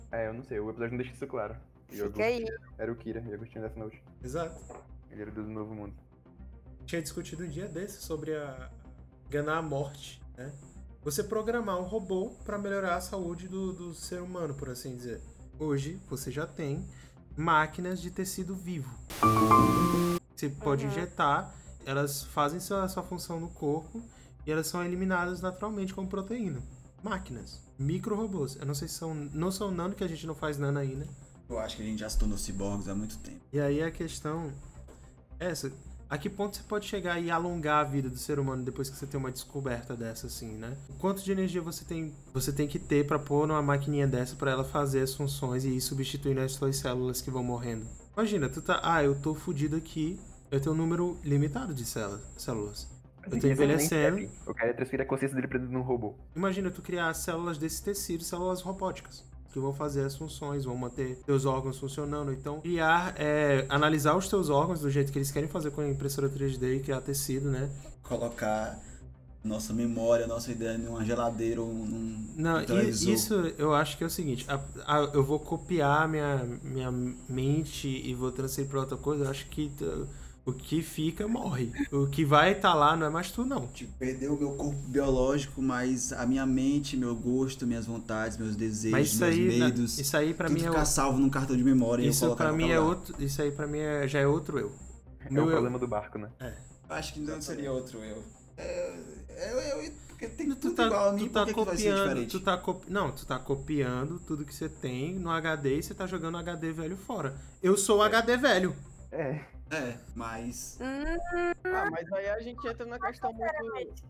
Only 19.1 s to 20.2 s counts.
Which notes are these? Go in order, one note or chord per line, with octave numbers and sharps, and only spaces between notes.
A2 D6
A2 C#6
C6 D6
B1
F3
F3